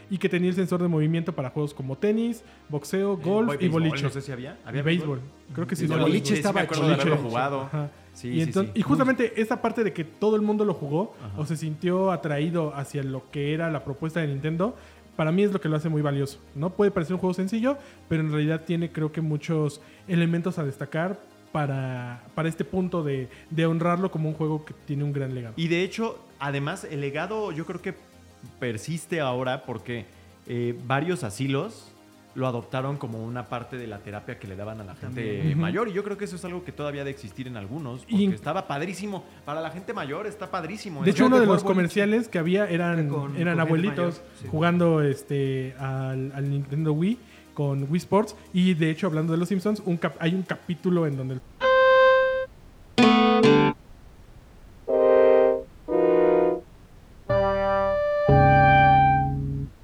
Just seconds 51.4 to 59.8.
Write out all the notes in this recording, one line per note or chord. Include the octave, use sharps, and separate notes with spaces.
C5
A3 B3
D3 G3
C4 G4 A4 A#4 C5 D#5
F3 D#4 F4 F#4 A#4 B4
D#1 G3 D5
G#1 D#2 C#3 G5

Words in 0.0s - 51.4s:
y que tenía el sensor de movimiento para juegos como tenis, boxeo, golf Eh, y béisbol, boliche. No sé si había. ¿Había béisbol. Creo que sí. El no, boliche estaba sí me acuerdo de chido. haberlo jugado. Ajá. Sí, y, sí, entonces- sí. y justamente esa parte de que todo el mundo lo jugó Ajá. o se sintió atraído hacia lo que era la propuesta de Nintendo, para mí es lo que lo hace muy valioso. No puede parecer un juego sencillo, pero en realidad tiene creo que muchos elementos a destacar para, para este punto de, de honrarlo como un juego que tiene un gran legado. Y de hecho, además, el legado yo creo que persiste ahora porque eh, varios asilos lo adoptaron como una parte de la terapia que le daban a la gente También. mayor. Y yo creo que eso es algo que todavía ha de existir en algunos. Porque Y- estaba padrísimo. Para la gente mayor está padrísimo. De eso. hecho, uno de los boliche. comerciales que había eran, Con- eran con abuelitos sí. jugando este, al, al Nintendo Wii con Wii Sports. Y de hecho, hablando de los Simpsons, un cap- hay un capítulo en donde el